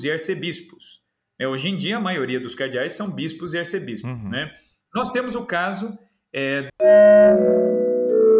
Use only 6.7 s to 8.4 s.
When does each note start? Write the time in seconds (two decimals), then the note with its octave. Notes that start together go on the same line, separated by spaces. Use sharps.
6.80 G#3 D#4 F#4 D#5
7.02 E5
7.23 F#3 A3 D#4 F#4 C#5
7.37 B4
7.52 B4
7.66 B3 D#4 F#4 B4
8.09 A3 D#4 F#4 A4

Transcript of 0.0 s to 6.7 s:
e arcebispos. É, hoje em dia, a maioria dos cardeais são bispos e arcebispos. Uhum. Né? Nós temos o caso é,